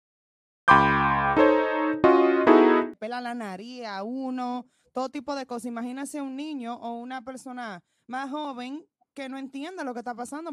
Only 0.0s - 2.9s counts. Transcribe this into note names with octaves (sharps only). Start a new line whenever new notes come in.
C#2 G5 B5 C6 D6 G6
D#4 A4 C5 C#5
C#4 F4 F#4 D#5
B3 D#4 E4 F#4 G#4 A4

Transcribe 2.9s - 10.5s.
pela la nariz a uno, todo tipo de cosas. Imagínese un niño o una persona más joven que no entienda lo que está pasando,